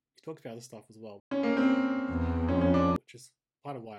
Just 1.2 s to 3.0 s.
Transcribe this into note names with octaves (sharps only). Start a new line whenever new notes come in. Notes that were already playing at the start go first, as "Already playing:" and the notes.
C#4
A#3
C4
E2
F2 C#4
C#4
D4